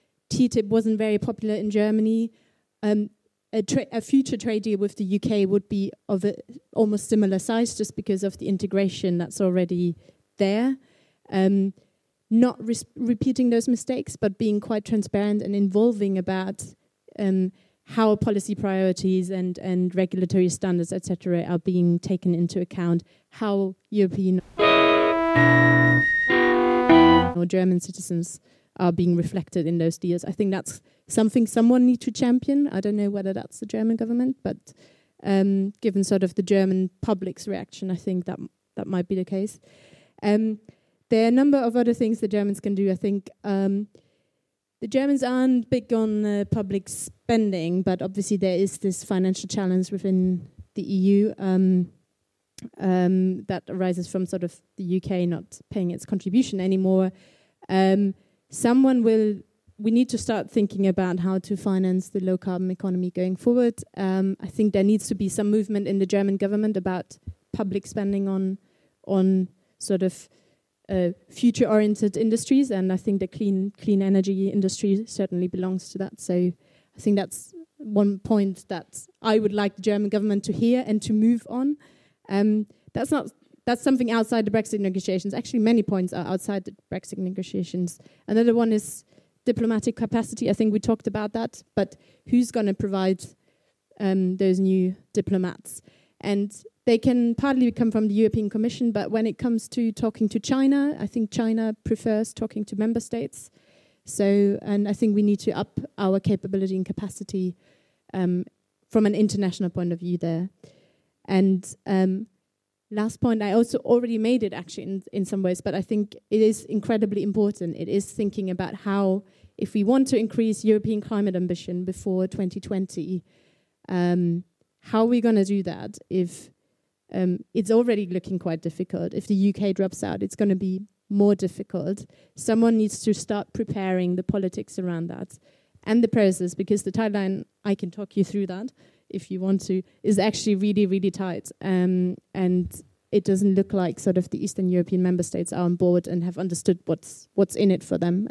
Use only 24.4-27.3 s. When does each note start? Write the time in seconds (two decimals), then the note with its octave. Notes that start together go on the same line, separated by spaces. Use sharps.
24.59 E4 G#4 A#4 C#5 D#5
25.36 B2 D4 A#6
26.30 B3 F4 G4
26.89 F2 F3 E4 G5 B5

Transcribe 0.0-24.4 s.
TTIP wasn't very popular in Germany. Um, a, a, future trade deal with the UK would be of a almost similar size, just because of the integration that's already there. Um, not repeating those mistakes, but being quite transparent and involving about um, how policy priorities and, and regulatory standards, etc., are being taken into account, how European